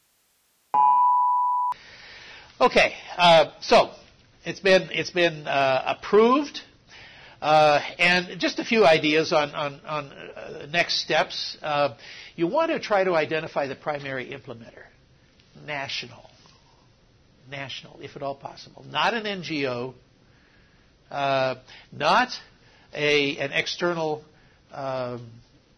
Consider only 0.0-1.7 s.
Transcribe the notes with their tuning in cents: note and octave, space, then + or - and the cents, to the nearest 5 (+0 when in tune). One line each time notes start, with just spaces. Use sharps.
G#5 +40 B5 +0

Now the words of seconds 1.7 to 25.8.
Okay, uh, so it's been it's been uh, approved, uh, and just a few ideas on on, on uh, next steps. Uh, you want to try to identify the primary implementer, national, national, if at all possible, not an NGO, uh, not a an external. Um,